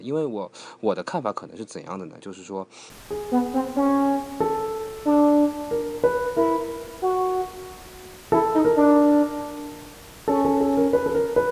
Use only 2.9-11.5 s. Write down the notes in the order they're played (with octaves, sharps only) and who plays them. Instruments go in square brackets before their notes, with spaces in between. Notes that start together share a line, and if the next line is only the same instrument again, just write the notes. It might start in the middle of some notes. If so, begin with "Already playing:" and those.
[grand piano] G#4
[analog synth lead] B3
C4
C#4
[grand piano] A4
[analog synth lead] D4
[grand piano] A#4
B4
[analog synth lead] E4 [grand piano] A#4
[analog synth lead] F#4
[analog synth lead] E4 [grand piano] A4
[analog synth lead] D#4
[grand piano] A#4
[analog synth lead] D4
[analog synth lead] C#4 [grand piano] A4
[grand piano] A4
A4
A#4
B4
A4
A#4
B4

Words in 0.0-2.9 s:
因为我我的看法可能是怎样的呢？就是说